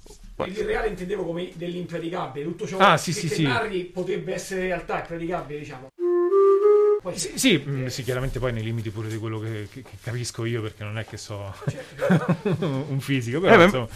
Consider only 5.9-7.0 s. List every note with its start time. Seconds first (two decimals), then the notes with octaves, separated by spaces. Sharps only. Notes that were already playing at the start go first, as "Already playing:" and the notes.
5.99 F4
6.30 G4
6.60 G#4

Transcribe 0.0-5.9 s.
l'irreale intendevo come dell'impraticabile. Tutto ciò Ah, sì, che, sì, sì. narri potrebbe essere in realtà praticabile, diciamo.